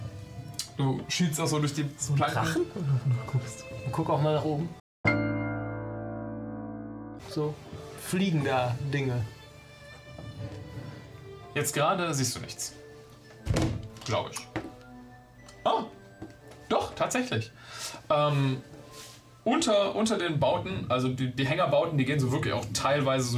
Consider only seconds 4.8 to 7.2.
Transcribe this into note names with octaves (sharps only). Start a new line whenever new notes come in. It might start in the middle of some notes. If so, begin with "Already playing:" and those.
A1 D4 F6 C7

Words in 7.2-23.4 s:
So. Fliegen da Dinge. Jetzt gerade siehst du nichts. Glaube ich. Ah, doch, tatsächlich. Ähm, unter, unter den Bauten, also die, die Hängerbauten, die gehen so wirklich auch teilweise so